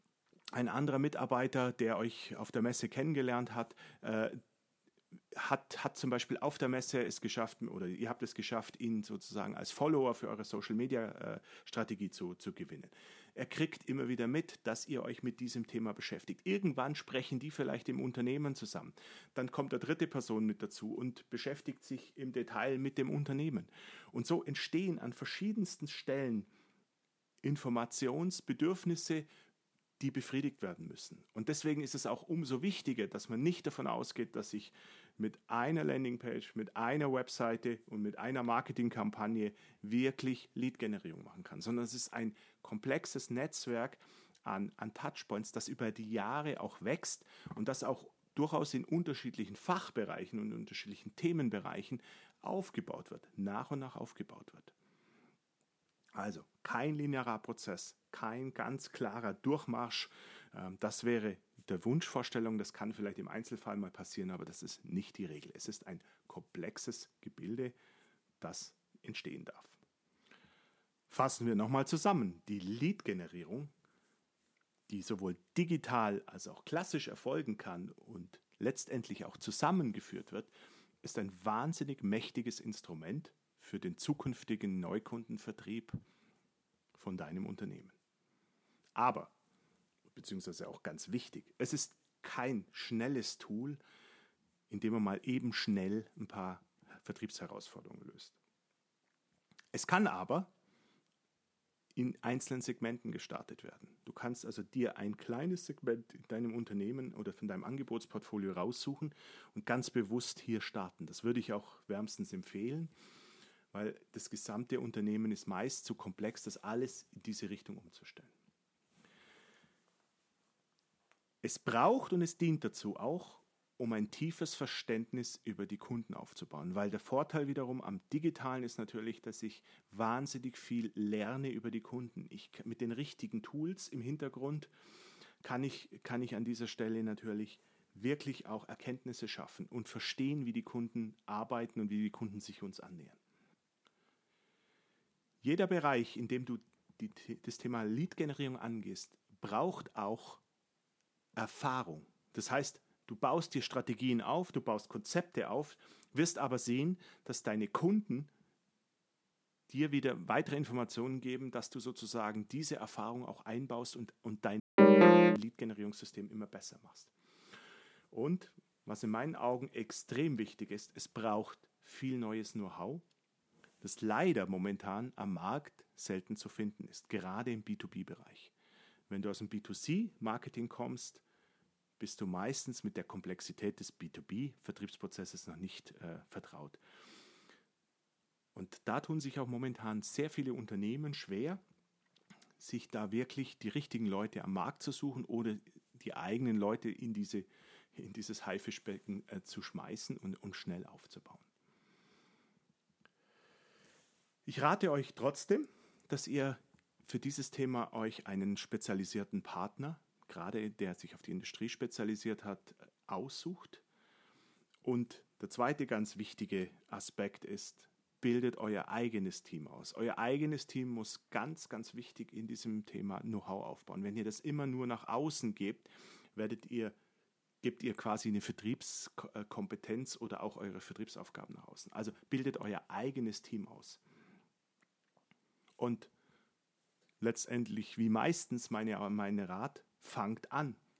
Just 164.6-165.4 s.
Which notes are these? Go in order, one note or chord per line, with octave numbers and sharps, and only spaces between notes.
G3 G#3 D#4 A#4 C#5
F3